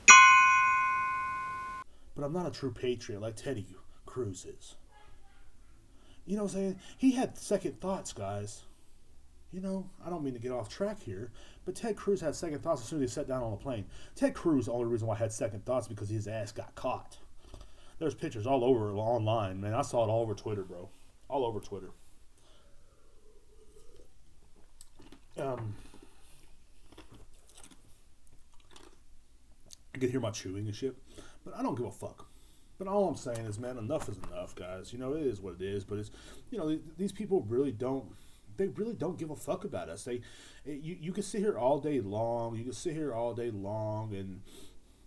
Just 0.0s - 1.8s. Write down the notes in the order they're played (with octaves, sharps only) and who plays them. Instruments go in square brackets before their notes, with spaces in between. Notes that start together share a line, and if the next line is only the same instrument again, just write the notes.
[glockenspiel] C6 D6 F#6 C7 C#7 D#7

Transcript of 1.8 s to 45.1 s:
but I'm not a true patriot like Teddy Cruz is. You know what I'm saying? He had second thoughts, guys. You know, I don't mean to get off track here, but Ted Cruz had second thoughts as soon as he sat down on the plane. Ted Cruz, the only reason why I had second thoughts because his ass got caught. There's pictures all over online, man. I saw it all over Twitter, bro. All over Twitter. Um, You can hear my chewing and shit, but I don't give a fuck. But all I'm saying is, man, enough is enough, guys. You know, it is what it is. But it's, you know, these people really don't. They really don't give a fuck about us. They, eh, you, you can sit here all day long. You can sit here all day long and